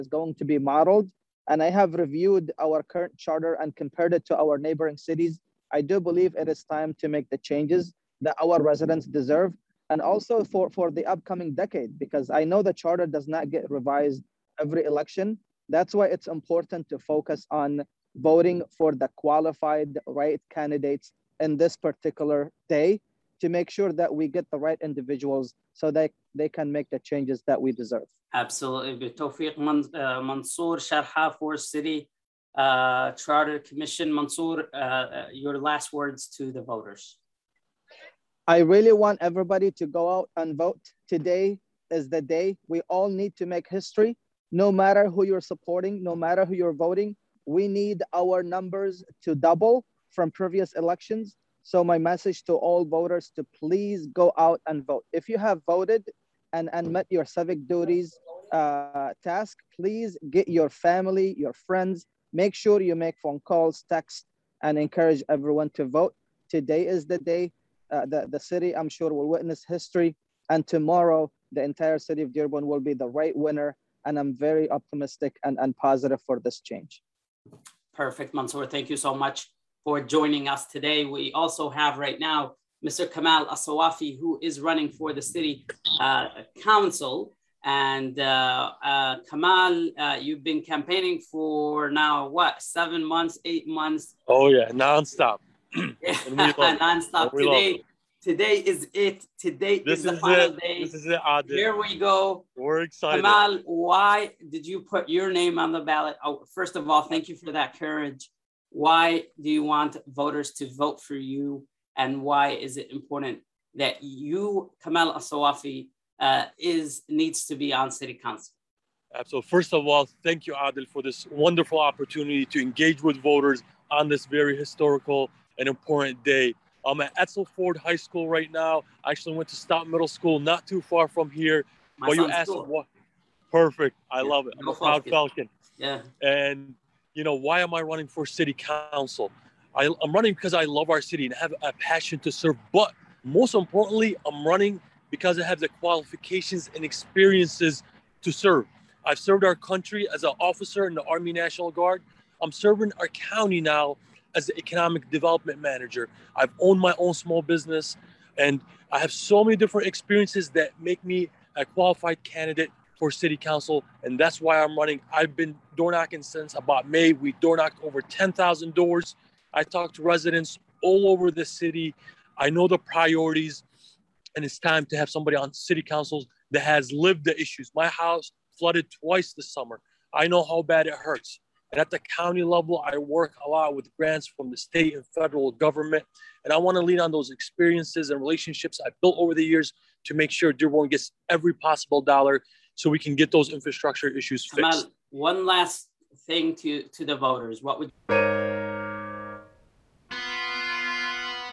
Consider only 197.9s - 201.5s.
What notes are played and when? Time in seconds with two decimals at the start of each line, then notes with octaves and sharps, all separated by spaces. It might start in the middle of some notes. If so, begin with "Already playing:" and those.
198.09 G#2 A#4 C5 C#5 A#5 D#7
200.12 B3 F4